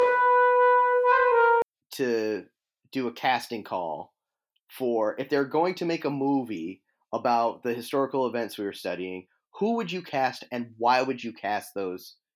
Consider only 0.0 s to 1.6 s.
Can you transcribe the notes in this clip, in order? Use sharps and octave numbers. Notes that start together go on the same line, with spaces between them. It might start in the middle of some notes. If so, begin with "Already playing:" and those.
Already playing: B4
B4
C5
B4
A#4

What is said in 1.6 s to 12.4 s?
to do a casting call for if they're going to make a movie about the historical events we were studying, who would you cast and why would you cast those